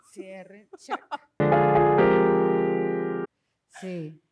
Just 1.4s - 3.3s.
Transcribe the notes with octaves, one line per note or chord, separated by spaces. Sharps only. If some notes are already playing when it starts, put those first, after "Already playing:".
Already playing: D3 F3 G#3 D4
F4 G#4
F4 G#4
F3 G#3 C4 G4 A#4